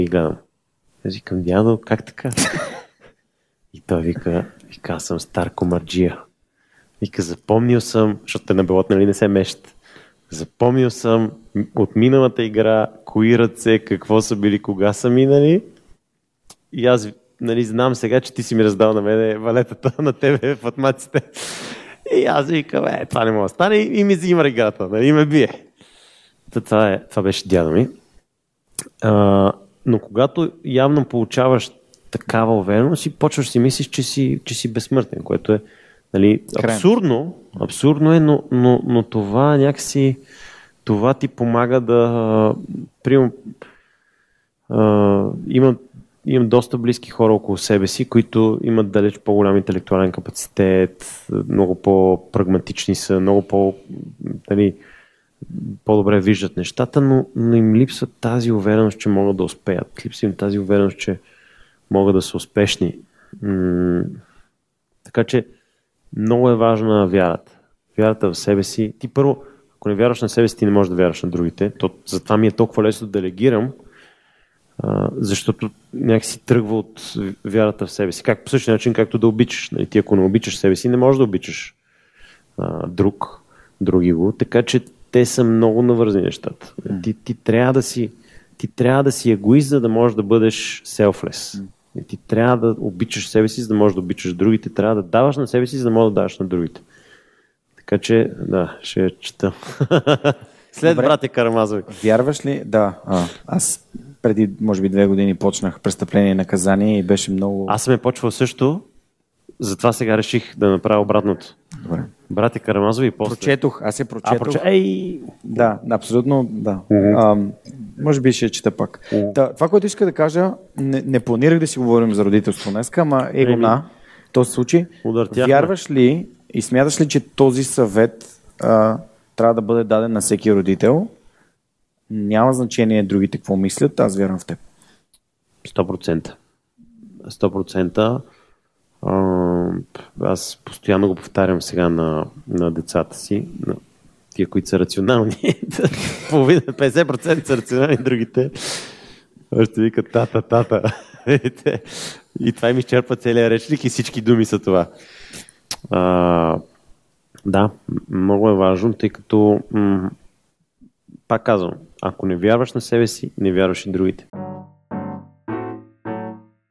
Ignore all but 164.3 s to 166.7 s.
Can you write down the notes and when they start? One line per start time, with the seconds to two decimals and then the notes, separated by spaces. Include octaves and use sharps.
164.33 G2 D3 F#3
164.91 G2 D3 F#3 A3 C4
165.48 A2 A3 C4 F#4
166.05 A2 F#3 A3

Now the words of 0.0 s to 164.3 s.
ги гледам. Аз викам, дядо, как така? И той вика, вика, аз съм стар комарджия. Вика, запомнил съм, защото те на белот, нали не се мещат. Запомнил съм от миналата игра, кои ръце, какво са били, кога са минали. И аз нали, знам сега, че ти си ми раздал на мене валетата на тебе в атмаците. И аз викам, е, това не мога да стане и ми взима играта, нали, и ме бие. Това, е, това беше дядо ми. А, но когато явно получаваш такава увереност и почваш си мислиш, че си, че си безсмъртен, което е нали, абсурдно, абсурдно е, но, но, но това някакси това ти помага да прием, а, имам, имам доста близки хора около себе си, които имат далеч по-голям интелектуален капацитет, много по-прагматични са, много по- нали, по-добре виждат нещата, но, но им липсва тази увереност, че могат да успеят. Липсва им тази увереност, че могат да са успешни. М- така че много е важна вярата. Вярата в себе си. Ти първо, ако не вярваш на себе си, ти не можеш да вярваш на другите. То, затова ми е толкова лесно да делегирам, а, защото някакси тръгва от вярата в себе си. Как, по същия начин, както да обичаш. Нали? Ти ако не обичаш себе си, не можеш да обичаш а, друг, други го. Така че те са много навързани нещата. Ти, ти, трябва да си, ти трябва да си егоист, за да можеш да бъдеш селфлес. Mm. И ти трябва да обичаш себе си, за да можеш да обичаш другите. Трябва да даваш на себе си, за да можеш да даваш на другите. Така че, да, ще чета. След Добре. брате Карамазови. Вярваш ли? Да. А, аз преди, може би, две години почнах престъпление и наказание и беше много... Аз съм е почвал също, затова сега реших да направя обратното. Добре. Брати Карамазови и после. Прочетох, аз се прочетох. А, проче... Ей! Да, абсолютно, да. А, може би ще чета пак. Uh-huh. Та, това, което иска да кажа, не, не планирах да си говорим за родителство днес, ама е го на този случай. Удъртяхме. Вярваш ли и смяташ ли, че този съвет а, трябва да бъде даден на всеки родител? Няма значение другите какво мислят, аз вярвам в теб. 100%. 100%. Аз постоянно го повтарям сега на, на децата си. Такива, които са рационални. Половина, 50% са рационални, другите още викат тата, тата. и това им изчерпва целият речник и всички думи са това. А, да, много е важно, тъй като м- пак казвам, ако не вярваш на себе си, не вярваш и другите.